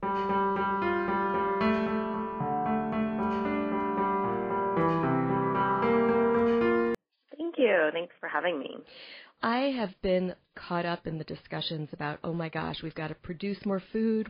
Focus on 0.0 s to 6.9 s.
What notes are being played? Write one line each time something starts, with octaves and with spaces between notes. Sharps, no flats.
G3
G3
G3
F4
G3
G3
A3
A3
A3
D3
A3
A3
G3
D4
G3
G3
A#2
G3
E3
C3
G3
G3
A#3
A#3
A#3
F4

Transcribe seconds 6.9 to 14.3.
Thank you. Thanks for having me. I have been caught up in the discussions about, oh my gosh, we've got to produce more food.